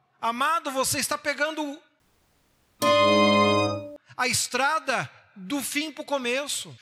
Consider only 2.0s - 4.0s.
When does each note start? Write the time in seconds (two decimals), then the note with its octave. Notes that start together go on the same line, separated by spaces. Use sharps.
2.82 G#2 D4 C6 D#6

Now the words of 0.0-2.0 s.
Amado, você está pegando